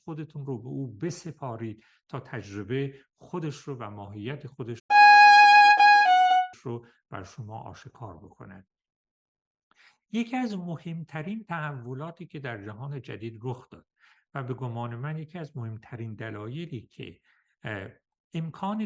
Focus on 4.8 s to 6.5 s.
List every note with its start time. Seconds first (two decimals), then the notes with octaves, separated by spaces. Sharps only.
4.93 G#5
5.79 G#5
6.07 F#5